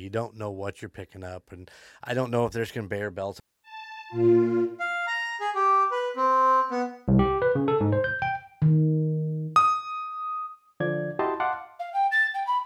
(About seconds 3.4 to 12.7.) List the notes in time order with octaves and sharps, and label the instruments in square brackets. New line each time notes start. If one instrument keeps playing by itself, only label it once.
[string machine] A5
A#2 F4
[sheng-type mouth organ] F5
A#5
G#4
G4
B4
C4
B3
[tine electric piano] C2
G4
B4
C#3
A4
G#2
C5
G6
G5
[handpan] D#3
[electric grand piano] D#6
[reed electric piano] D3 F3 D5 G#6
E4 F#4 G4 D#5 A5 C6
D#5 F5 F#5 A5 C6 D6
[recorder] F5
G5
A6
G5
B5